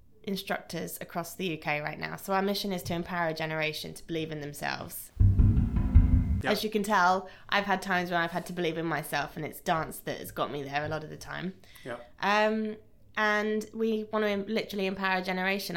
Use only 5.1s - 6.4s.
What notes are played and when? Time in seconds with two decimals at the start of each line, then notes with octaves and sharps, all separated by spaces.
5.20 G2
5.39 A#2
5.57 G2
5.76 F2
5.95 F2
6.12 G2